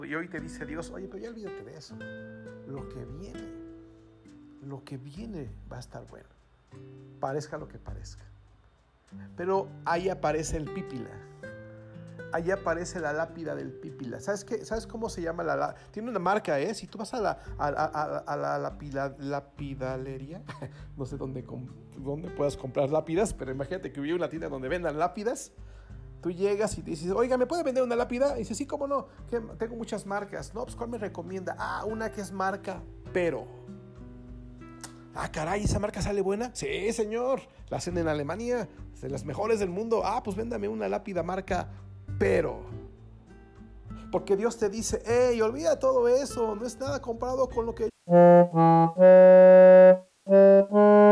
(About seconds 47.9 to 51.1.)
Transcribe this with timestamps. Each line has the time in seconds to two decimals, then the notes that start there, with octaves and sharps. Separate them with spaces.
48.10 F3
48.54 E3
48.98 F#3
50.29 G3
50.72 G#3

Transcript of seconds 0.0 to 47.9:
Y hoy te dice Dios, oye, pero ya olvídate de eso. Lo que viene lo que viene va a estar bueno, parezca lo que parezca. Pero ahí aparece el pípila. Ahí aparece la lápida del pípila. ¿Sabes, qué? ¿Sabes cómo se llama la? Tiene una marca, ¿eh? Si tú vas a la, a, la lapidalería, no sé dónde, puedas comprar lápidas, pero imagínate que hubiera una tienda donde vendan lápidas. Tú llegas y dices, oiga, ¿me puede vender una lápida? Y dices, sí, cómo no, tengo muchas marcas. No, pues ¿cuál me recomienda? Ah, una que es marca, pero Ah, caray, ¿esa marca sale buena? Sí, señor. La hacen en Alemania, de las mejores del mundo. Ah, pues véndame una lápida marca Pero. Porque Dios te dice, hey, olvida todo eso, no es nada comparado con lo que